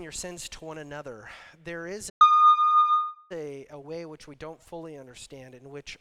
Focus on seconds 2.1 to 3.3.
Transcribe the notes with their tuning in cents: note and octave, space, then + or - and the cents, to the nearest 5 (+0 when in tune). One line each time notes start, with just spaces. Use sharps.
D#6 -30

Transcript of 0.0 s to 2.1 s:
your sins to one another. There is